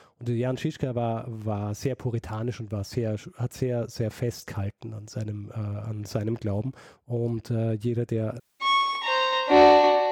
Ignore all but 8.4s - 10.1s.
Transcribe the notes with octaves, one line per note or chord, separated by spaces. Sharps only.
C#6
C5 A#5
D4 F#4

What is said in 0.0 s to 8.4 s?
Und Jan Schischka war, war sehr puritanisch und war sehr, hat sehr, sehr festgehalten an seinem, äh, an seinem Glauben. Und äh, jeder, der